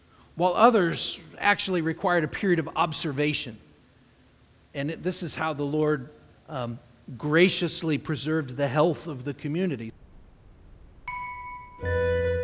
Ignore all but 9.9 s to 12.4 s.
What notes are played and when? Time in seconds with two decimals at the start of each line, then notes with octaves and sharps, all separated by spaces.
11.08 B5 C#7
11.83 F2 B4 A6